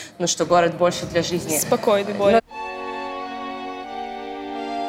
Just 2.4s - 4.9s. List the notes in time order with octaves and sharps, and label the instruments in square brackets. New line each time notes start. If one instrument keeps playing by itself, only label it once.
[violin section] A#3 C#4 F#4 A5
A5
F#5
A#3 D4 G4
F5